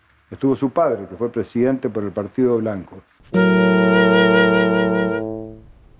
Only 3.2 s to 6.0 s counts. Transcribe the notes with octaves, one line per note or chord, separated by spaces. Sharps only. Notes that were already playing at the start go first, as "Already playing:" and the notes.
A2 F#3 A#4